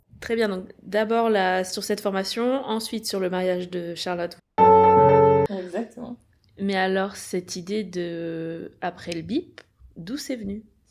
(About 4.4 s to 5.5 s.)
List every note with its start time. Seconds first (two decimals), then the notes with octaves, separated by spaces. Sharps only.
4.58 F#2 A4
4.84 A4
4.97 C#3
5.09 A4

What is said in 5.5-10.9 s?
Exactement. Mais alors, cette idée de après le bip, d'où c'est venu?